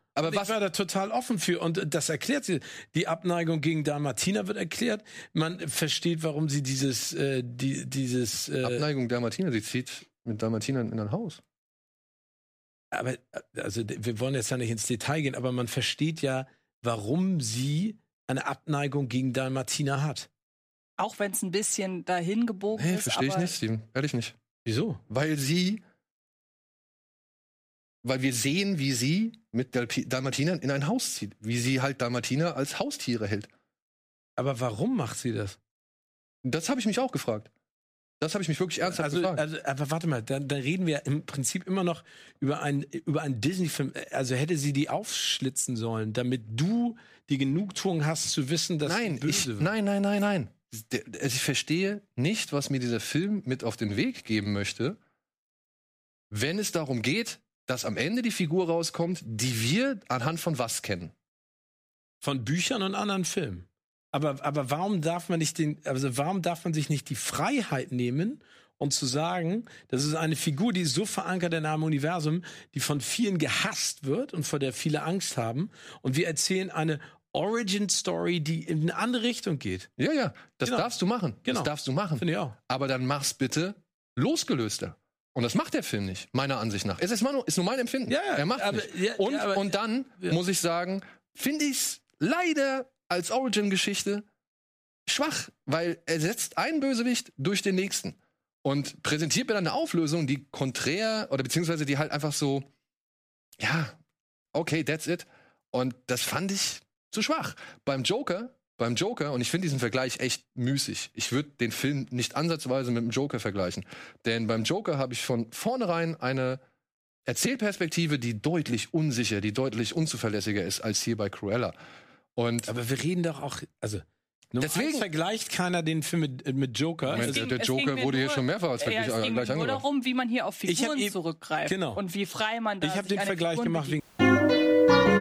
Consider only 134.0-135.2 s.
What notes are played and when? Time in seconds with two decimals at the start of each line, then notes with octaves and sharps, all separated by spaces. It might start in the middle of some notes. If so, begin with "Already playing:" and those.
134.19 G#2 C4 F4 F#4
134.36 D#4 D5
134.49 B4
134.88 B1 C#4 A#4 B5 D6
135.06 G1 G3 F4 G#4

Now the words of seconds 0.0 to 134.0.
aber Und ich was, war da total offen für und das erklärt sie. Die Abneigung gegen Dalmatina wird erklärt. Man versteht, warum sie dieses, äh, die, dieses. Äh, Abneigung Dalmatiner, sie zieht mit Dalmatinern in ein Haus. aber also wir wollen jetzt ja nicht ins Detail gehen, aber man versteht ja, warum sie eine Abneigung gegen Dalmatina hat. Auch wenn es ein bisschen dahin gebogen Nee, ist. verstehe ich nicht, Steven. Ehrlich nicht. Wieso? Weil sie, weil wir sehen, wie sie mit Dalmatinern in ein Haus zieht. Wie sie halt Dalmatiner als Haustiere hält. Aber warum macht sie das? Das habe ich mich auch gefragt. Das habe ich mich wirklich ernsthaft Also, gefragt. also, aber warte mal, dann, dann reden wir im Prinzip immer noch über einen über einen Disney-Film. Also hätte sie die aufschlitzen sollen, damit du die Genugtuung hast zu wissen, dass nein, ich, wird. nein, nein, nein, nein. Also Ich verstehe nicht, was mir dieser Film mit auf den Weg geben möchte, wenn es darum geht, dass am Ende die Figur rauskommt, die wir anhand von was kennen. von Büchern und anderen Filmen. Aber, aber warum darf man nicht den, also warum darf man sich nicht die Freiheit nehmen und zu sagen, das ist eine Figur, die ist so verankert in einem Universum, die von vielen gehasst wird und vor der viele Angst haben. Und wir erzählen eine Origin Story, die in eine andere Richtung geht. Ja, ja, das Genau. darfst du machen. Genau. Das darfst du machen. Finde ich auch. Aber dann mach's bitte losgelöster. Und das macht der Film nicht, meiner Ansicht nach. Es ist, nur, ist nur mein Empfinden. Ja, ja, er macht aber- nicht. ja, und, ja, aber- und dann ja. muss ich sagen, finde ich's leider als Origin-Geschichte schwach, weil er setzt einen Bösewicht durch den nächsten und präsentiert mir dann eine Auflösung, die konträr oder beziehungsweise die halt einfach so, ja, okay, that's it. Und das fand ich zu schwach. Beim Joker, beim Joker, und ich finde diesen Vergleich echt müßig. Ich würde den Film nicht ansatzweise mit dem Joker vergleichen. Denn beim Joker habe ich von vornherein eine Erzählperspektive, die deutlich unsicher, die deutlich unzuverlässiger ist als hier bei Cruella. Und Aber wir reden doch auch, also Nummer Deswegen- vergleicht keiner den Film mit, mit Joker. Moment, ging- der, Joker wurde hier nur- schon mehrfach als Ja, Vergleich, es ging gleich nur darum, wie man hier auf Ich Figuren eben- zurückgreift genau. und wie frei man da Ich habe den Vergleich Figur gemacht begibt.